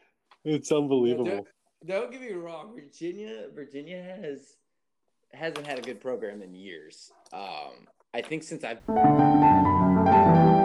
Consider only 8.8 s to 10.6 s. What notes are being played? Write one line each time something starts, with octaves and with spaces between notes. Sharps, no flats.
A3
F#5
D3
D3 G5
D3
A5
F#2
F#2 B5
F#2
A3
G5
G3 A5
E3
G5
G3